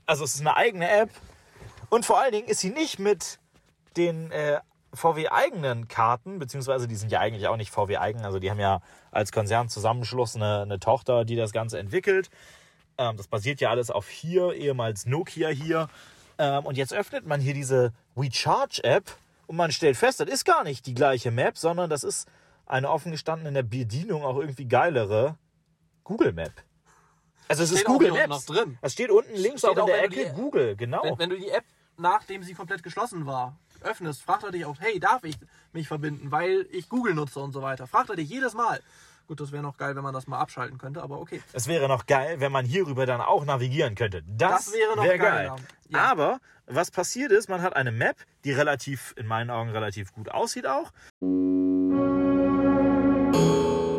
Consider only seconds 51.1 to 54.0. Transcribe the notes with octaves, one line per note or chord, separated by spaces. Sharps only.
F#2
C2 B2 C#4
E2 A3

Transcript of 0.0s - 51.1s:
Also es ist eine eigene App und vor allen Dingen ist sie nicht mit den äh, VW-eigenen Karten, beziehungsweise die sind ja eigentlich auch nicht VW-eigen, also die haben ja als Konzernzusammenschluss eine, eine Tochter, die das Ganze entwickelt. Ähm, das basiert ja alles auf hier, ehemals Nokia hier. Ähm, und jetzt öffnet man hier diese WeCharge-App und man stellt fest, das ist gar nicht die gleiche Map, sondern das ist eine offen gestanden in der Bedienung auch irgendwie geilere Google Map. Also es ist Steht auch Google Maps. noch drin. Es steht unten links Steht auch in der Ecke die- Google, genau. Wenn, wenn du die App, nachdem sie komplett geschlossen war, öffnest, fragt er dich auch, hey, darf ich mich verbinden, weil ich Google nutze und so weiter. Fragt er dich jedes Mal. Gut, das wäre noch geil, wenn man das mal abschalten könnte, aber okay. Es wäre noch geil, wenn man hierüber dann auch navigieren könnte. Das, Das wäre noch wär geil. Ja. Aber was passiert ist, man hat eine Map, die relativ, in meinen Augen relativ gut aussieht auch.